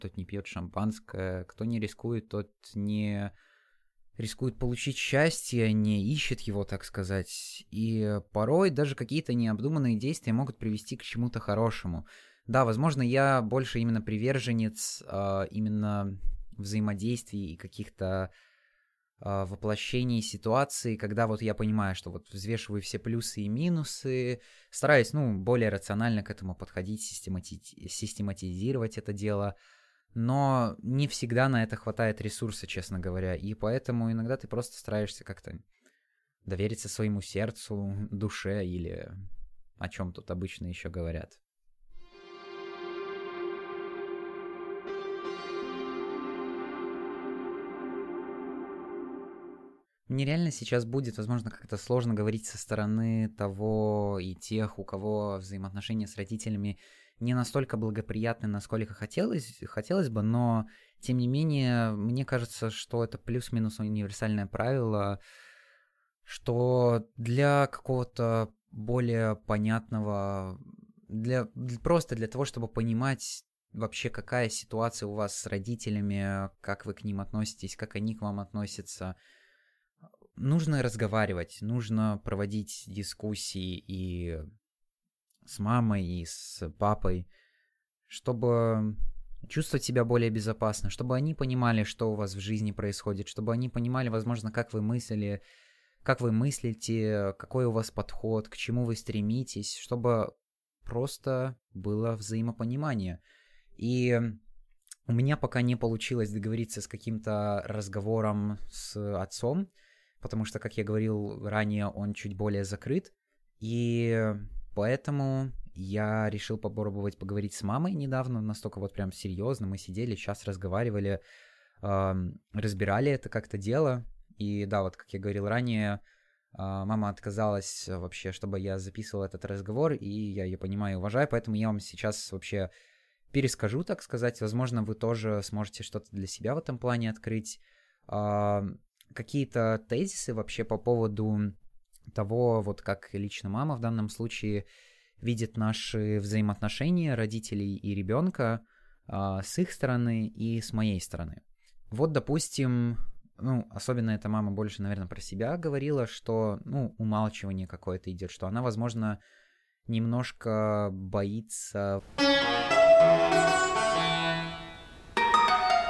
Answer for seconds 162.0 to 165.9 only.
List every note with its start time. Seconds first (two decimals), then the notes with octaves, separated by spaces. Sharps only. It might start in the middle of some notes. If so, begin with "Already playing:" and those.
162.18 C#4
162.42 A#2
162.71 E5
163.00 E2
163.31 F#4
163.47 F#4
163.75 A3
163.95 E3
165.17 A#4
165.34 D#6
165.48 F#5
165.70 F5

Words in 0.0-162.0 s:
тот не пьет шампанское, кто не рискует, тот не рискует получить счастье, не ищет его, так сказать. И порой даже какие-то необдуманные действия могут привести к чему-то хорошему. Да, возможно, я больше именно приверженец э, именно взаимодействий и каких-то э, воплощений ситуации, когда вот я понимаю, что вот взвешиваю все плюсы и минусы, стараюсь, ну, более рационально к этому подходить, системати- систематизировать это дело, но не всегда на это хватает ресурса, честно говоря, и поэтому иногда ты просто стараешься как-то довериться своему сердцу, душе или о чем тут обычно еще говорят. Мне реально сейчас будет, возможно, как-то сложно говорить со стороны того и тех, у кого взаимоотношения с родителями не настолько благоприятны, насколько хотелось, хотелось бы, но тем не менее, мне кажется, что это плюс-минус универсальное правило, что для какого-то более понятного, для, просто для того, чтобы понимать вообще, какая ситуация у вас с родителями, как вы к ним относитесь, как они к вам относятся, нужно разговаривать, нужно проводить дискуссии и с мамой и с папой, чтобы чувствовать себя более безопасно, чтобы они понимали, что у вас в жизни происходит, чтобы они понимали, возможно, как вы мыслили, как вы мыслите, какой у вас подход, к чему вы стремитесь, чтобы просто было взаимопонимание. И у меня пока не получилось договориться с каким-то разговором с отцом, потому что, как я говорил ранее, он чуть более закрыт. И Поэтому я решил попробовать поговорить с мамой недавно, настолько вот прям серьезно. Мы сидели, сейчас разговаривали, разбирали это как-то дело. И да, вот как я говорил ранее, э, мама отказалась вообще, чтобы я записывал этот разговор, и я ее понимаю и уважаю, поэтому я вам сейчас вообще перескажу, так сказать. Возможно, вы тоже сможете что-то для себя в этом плане открыть. Э, какие-то тезисы вообще по поводу того, вот как лично мама в данном случае видит наши взаимоотношения родителей и ребенка а, с их стороны и с моей стороны. Вот, допустим, ну, особенно эта мама больше, наверное, про себя говорила, что, ну, умалчивание какое-то идет, что она, возможно, немножко боится